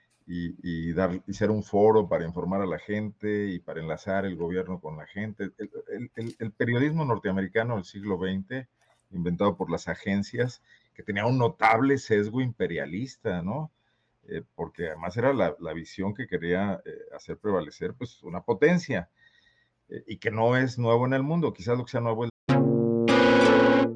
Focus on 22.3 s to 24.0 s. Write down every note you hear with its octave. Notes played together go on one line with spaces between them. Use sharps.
A#2 C#3 C4 C#4
C4 C#4 B4 D6 D#6
A4 D6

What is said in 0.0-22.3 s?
y, y ser un foro para informar a la gente y para enlazar el gobierno con la gente. El, periodismo norteamericano del siglo XX, inventado por las agencias, que tenía un notable sesgo imperialista, ¿no? Eh, porque además era la, visión que quería eh, hacer prevalecer, pues, una potencia, eh, y que no es nuevo en el mundo, quizás lo que sea nuevo es